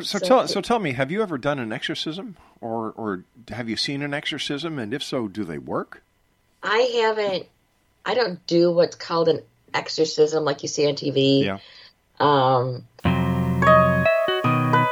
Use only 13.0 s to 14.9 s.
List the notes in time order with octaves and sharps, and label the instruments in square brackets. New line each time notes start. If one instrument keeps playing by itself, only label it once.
[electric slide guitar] F2 C3 F#3
[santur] C#5 D#5
[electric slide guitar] E5
F#4
[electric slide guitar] B2 D#3 [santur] D#6
[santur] B4